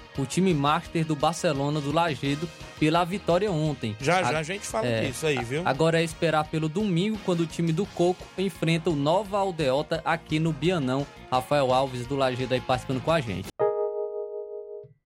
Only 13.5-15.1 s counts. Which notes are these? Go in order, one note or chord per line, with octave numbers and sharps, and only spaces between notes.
G#4 A#4 D#5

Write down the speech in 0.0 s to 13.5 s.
o time master do Barcelona do Lagedo pela vitória ontem. Já, já a, a gente fala é, disso aí, viu? Agora é esperar pelo domingo, quando o time do Coco enfrenta o Nova Aldeota aqui no Bianão. Rafael Alves do Lagedo aí participando com a gente.